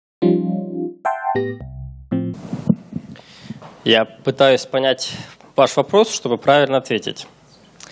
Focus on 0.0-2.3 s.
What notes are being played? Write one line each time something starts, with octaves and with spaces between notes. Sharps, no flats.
F3 G3 C#4 D#4 F4
E5 F#5 G5 A5 C6
A2 B3 G4 A#6
C2
A2 F3 C4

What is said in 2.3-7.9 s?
Я пытаюсь понять ваш вопрос, чтобы правильно ответить.